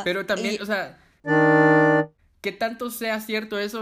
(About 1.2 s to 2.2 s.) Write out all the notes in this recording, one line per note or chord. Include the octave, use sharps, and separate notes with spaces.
D#3 D4 D5